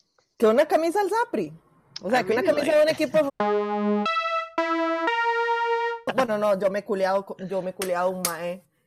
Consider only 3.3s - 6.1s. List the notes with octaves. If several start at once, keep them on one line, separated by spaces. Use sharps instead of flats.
G#3
E5
E4
A#4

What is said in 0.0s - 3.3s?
Que una camisa al Zapri. O sea, que una camisa de un equipo.